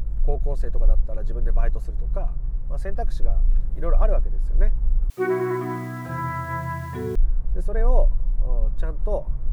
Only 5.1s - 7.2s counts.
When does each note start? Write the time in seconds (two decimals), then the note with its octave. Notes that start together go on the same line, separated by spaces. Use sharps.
5.17 B2 F#3 B3 D#4 F#4
5.28 E4
5.39 F#4
5.50 E4
5.61 B2 F#3 B3 D#4 E4
6.05 E2 C3 E3
6.49 E2 C3 E3
6.93 A2 F#3 B3 F#4 A4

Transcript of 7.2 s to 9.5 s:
でそれをちゃんと